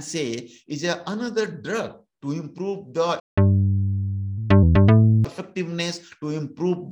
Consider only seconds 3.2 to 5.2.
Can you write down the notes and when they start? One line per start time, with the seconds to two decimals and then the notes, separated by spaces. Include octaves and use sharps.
3.37 G2
4.38 A2
4.50 G2
4.63 E2
4.75 G2
4.88 A2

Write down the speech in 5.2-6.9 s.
effectiveness, to improve